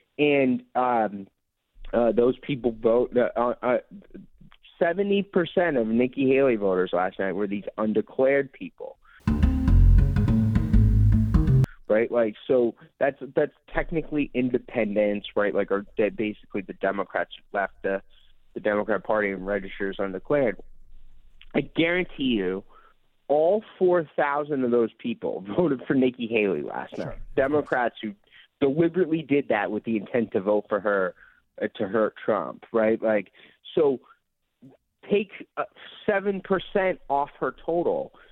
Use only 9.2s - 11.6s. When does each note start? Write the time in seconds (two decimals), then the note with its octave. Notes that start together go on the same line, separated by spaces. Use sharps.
9.27 D2
9.43 C4
9.68 F1
9.98 C#3
10.16 G#2
10.28 A2
10.55 D#3
10.73 G#1
11.12 A3
11.34 D#3
11.47 C3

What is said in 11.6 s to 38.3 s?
right? Like, so that's that's technically independents, right? Like, or that basically the Democrats left the the Democrat Party and registers undeclared. I guarantee you, all four thousand of those people voted for Nikki Haley last night. Democrats who deliberately did that with the intent to vote for her uh, to hurt Trump, right? Like, so take uh, seven percent off her total.